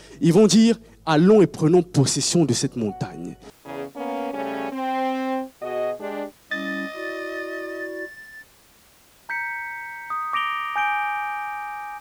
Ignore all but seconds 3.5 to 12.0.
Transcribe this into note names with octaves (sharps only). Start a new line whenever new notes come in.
E2 C#3
A#3 B3 C#4
C#3 G3 A3 C#4
C4
B2 F#4 G#4 D#5
G#3 D4 G4
G3 C#4 E4 D#5 A6
E4 F#4 D5
A#5 G6 B6 C#7
D#6
D6 A#6 D7 F7 G7
G#5 G6 D7 G7